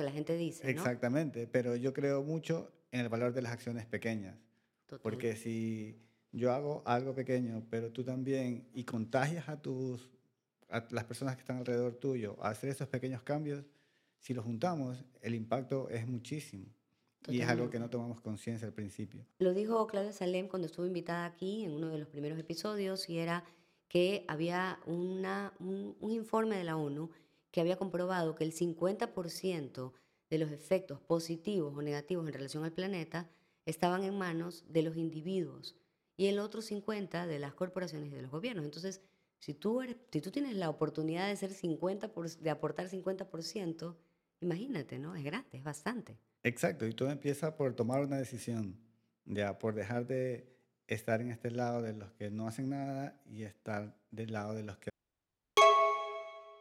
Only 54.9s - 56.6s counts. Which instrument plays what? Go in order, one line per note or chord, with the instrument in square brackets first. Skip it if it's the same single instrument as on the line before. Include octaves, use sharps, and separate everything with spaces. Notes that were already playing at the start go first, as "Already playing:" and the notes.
[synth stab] G#4 E5 [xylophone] C#6 C#7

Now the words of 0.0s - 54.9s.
que la gente dice. Exactamente, pero yo creo mucho en el valor de las acciones pequeñas. Porque si yo hago algo pequeño, pero tú también, y contagias a, tus, a las personas que están alrededor tuyo a hacer esos pequeños cambios, si los juntamos, el impacto es muchísimo. Y es algo que no tomamos conciencia al principio. Lo dijo Claudia Salem cuando estuvo invitada aquí en uno de los primeros episodios y era que había una, un, informe de la ONU que había comprobado que el 50% de los efectos positivos o negativos en relación al planeta estaban en manos de los individuos y el otro 50% de las corporaciones y de los gobiernos. Entonces, si tú, eres, si tú tienes la oportunidad de, ser 50 de aportar 50%, imagínate, ¿no? Es grande, es bastante. Exacto, y todo empieza por tomar una decisión, ya por dejar de estar en este lado de los que no hacen nada y estar del lado de los que